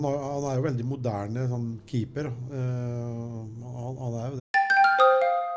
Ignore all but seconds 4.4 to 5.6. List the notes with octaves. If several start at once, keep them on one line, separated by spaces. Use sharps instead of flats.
G5 A6
G6
G5
F6
C5 D#6
F5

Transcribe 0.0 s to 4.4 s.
har, han er jo veldig moderne sånn keeper. Uh, han, han er jo